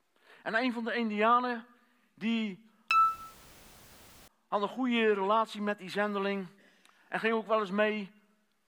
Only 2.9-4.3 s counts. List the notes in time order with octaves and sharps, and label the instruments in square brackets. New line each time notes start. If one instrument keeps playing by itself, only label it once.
[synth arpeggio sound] E6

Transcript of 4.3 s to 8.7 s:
had een goede relatie met die zendeling en ging ook wel eens mee